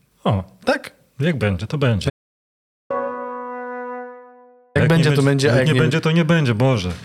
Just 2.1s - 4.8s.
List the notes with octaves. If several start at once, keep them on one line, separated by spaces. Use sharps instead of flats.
B3 C#5